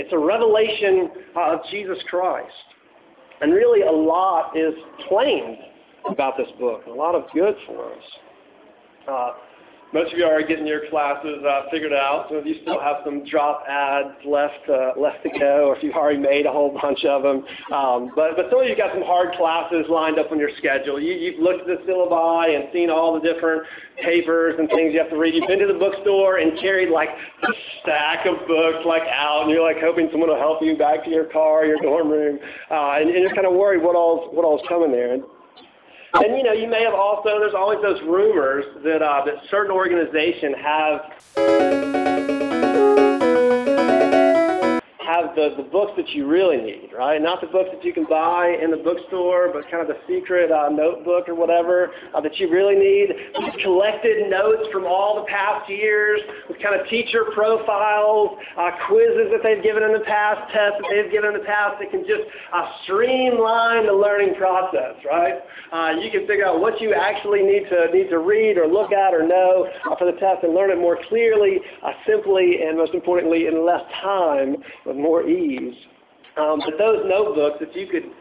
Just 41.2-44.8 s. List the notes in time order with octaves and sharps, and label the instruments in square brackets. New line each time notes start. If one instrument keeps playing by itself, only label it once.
[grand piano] E4 G#4 [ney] C#5
[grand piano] E4 G#4
C#4 F#4
C#4
C#4
C#4 F#4
C#4 F#4
C#4
C#4
C#4
B3 E4
C#4 F#4
[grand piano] C#4 F#4 [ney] G#4 B4
[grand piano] C#4 F#4
[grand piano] B3 E4 [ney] B4 C#5
[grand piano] B3
B3
[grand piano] C#4 [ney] C#5
[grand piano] B3 E4
[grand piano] C#4 F#4 [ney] E5
[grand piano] C#4 F#4
[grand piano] C#4 F#4 [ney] E5
[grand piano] E4
F#4
[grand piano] B3 E4 [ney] C#5